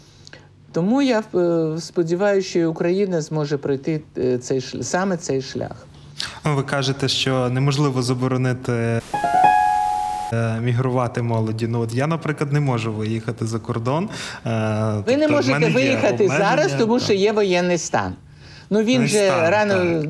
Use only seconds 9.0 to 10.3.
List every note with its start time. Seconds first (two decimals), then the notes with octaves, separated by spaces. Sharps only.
9.14 G#5
9.24 F5
9.34 F#5
9.44 G#5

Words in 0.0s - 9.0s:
Тому я е, сподіваюся, що Україна зможе пройти е, цей саме цей шлях. Ви кажете, що неможливо заборонити